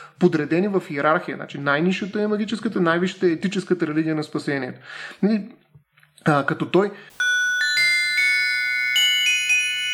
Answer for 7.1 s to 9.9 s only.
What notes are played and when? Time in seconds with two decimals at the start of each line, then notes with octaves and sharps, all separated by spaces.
7.20 F#6
7.61 A6
7.77 C7
8.18 C#7
8.96 F#7
9.26 D#7
9.49 D#7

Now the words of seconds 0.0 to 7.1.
подредени в иерархия. Значи най-нишата е магическата, най-висшата е етическата религия на спасението. А, като той